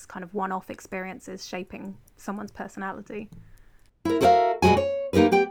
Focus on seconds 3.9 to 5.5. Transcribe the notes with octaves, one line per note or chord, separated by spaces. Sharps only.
E4 A#4
F#4 A4 A#4 C#5 E5 F5
B2 G3 G#3 F#4 G#5
C#5
A#3 D#4 G4 A#4 B4
B3 G4 G5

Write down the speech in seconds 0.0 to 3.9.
kind of one off experiences shaping someone's personality.